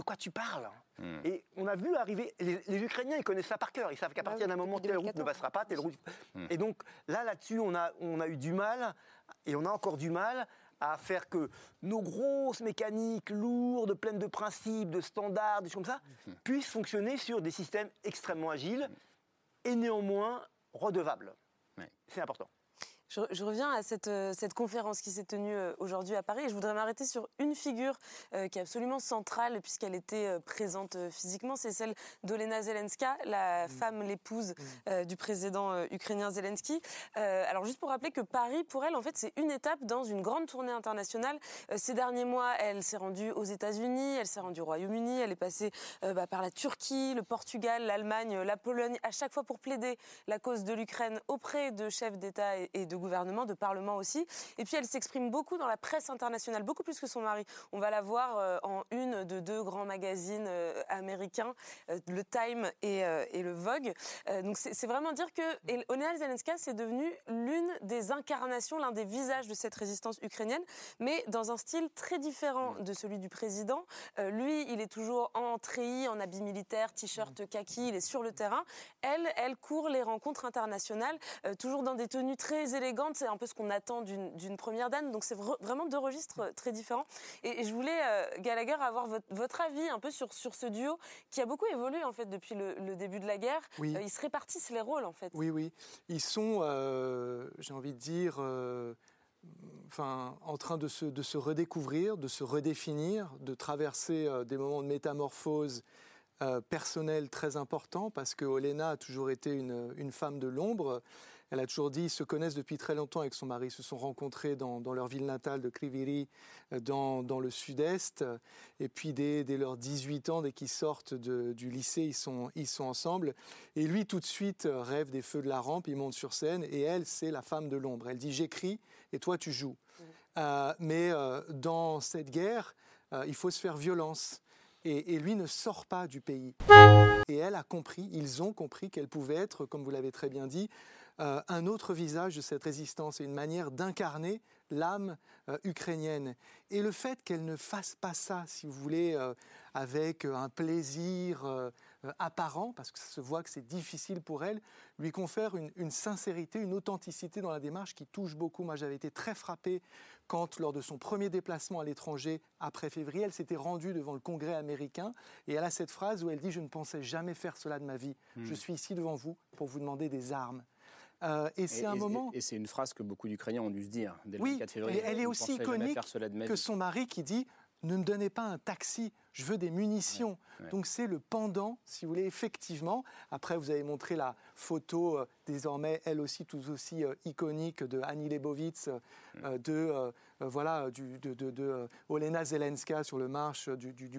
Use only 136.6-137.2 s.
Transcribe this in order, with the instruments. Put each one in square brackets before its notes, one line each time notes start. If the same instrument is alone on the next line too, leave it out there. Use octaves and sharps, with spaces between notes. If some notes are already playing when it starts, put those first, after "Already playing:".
[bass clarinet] G#2 [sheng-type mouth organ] G#4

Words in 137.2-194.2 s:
Et elle a compris, ils ont compris qu'elle pouvait être, comme vous l'avez très bien dit, euh, un autre visage de cette résistance et une manière d'incarner l'âme euh, ukrainienne. Et le fait qu'elle ne fasse pas ça, si vous voulez, euh, avec un plaisir apparent, parce que ça se voit que c'est difficile pour elle, lui confère une, une, sincérité, une authenticité dans la démarche qui touche beaucoup. Moi, j'avais été très frappé quand, lors de son premier déplacement à l'étranger, après février, elle s'était rendue devant le Congrès américain et elle a cette phrase où elle dit Je ne pensais jamais faire cela de ma vie. Hmm. Je suis ici devant vous pour vous demander des armes. Euh, et c'est un moment. Et, c'est une phrase que beaucoup d'Ukrainiens ont dû se dire dès le 4 février. elle est aussi iconique que son mari qui dit ne me donnez pas un taxi, je veux des munitions. Donc c'est le pendant, si vous voulez, effectivement. Après, vous avez montré la photo, euh, désormais, elle aussi, tout aussi euh, iconique, de Annie Lebovitz, de, voilà, du, de, de, Olena Zelenska sur le marche du, du,